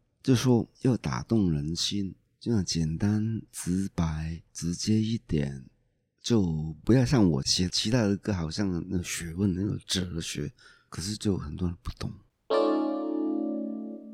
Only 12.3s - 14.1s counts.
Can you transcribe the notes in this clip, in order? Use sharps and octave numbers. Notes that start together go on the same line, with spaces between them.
A3 C#4 D#4 F4 D5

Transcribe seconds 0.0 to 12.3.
就说要打动人心。这样简单、直白、直接一点，就不要像我写其他的歌，好像那学问、那个哲学，可是就很多人不懂。